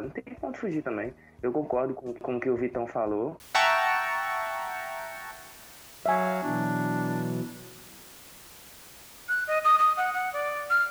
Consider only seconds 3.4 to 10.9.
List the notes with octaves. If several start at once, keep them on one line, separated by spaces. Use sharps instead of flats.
E5 F#5 G5 A5 A#5 C#6
F#3 E5 F5 G#5
B2 E3 F#3 D4
F#6
D#5
D#6
D#6
F#5
F#5
D5
F6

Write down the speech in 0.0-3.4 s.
Não tem como fugir também. Eu concordo com, com o que o Vitão falou.